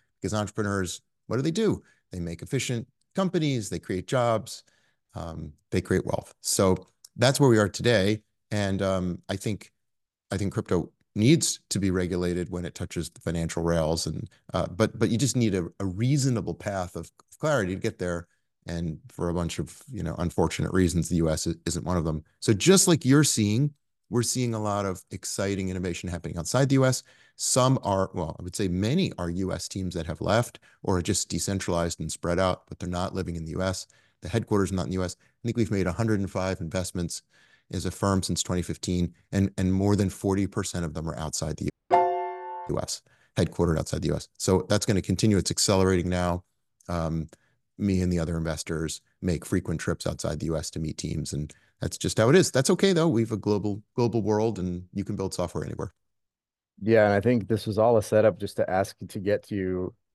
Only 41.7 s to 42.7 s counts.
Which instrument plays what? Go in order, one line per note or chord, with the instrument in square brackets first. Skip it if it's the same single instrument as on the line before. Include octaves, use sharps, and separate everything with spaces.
[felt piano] F#4 C5 F5 A5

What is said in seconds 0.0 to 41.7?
because entrepreneurs, what do they do? They make efficient companies, they create jobs, um, they create wealth. So that's where we are today. And um, I think I think crypto needs to be regulated when it touches the financial rails and uh, but but you just need a, a reasonable path of clarity to get there and for a bunch of you know unfortunate reasons the us isn't one of them so just like you're seeing we're seeing a lot of exciting innovation happening outside the US. Some are, well, I would say many are US teams that have left or are just decentralized and spread out, but they're not living in the US. The headquarters are not in the US. I think we've made 105 investments as a firm since 2015, and, and more than 40% of them are outside the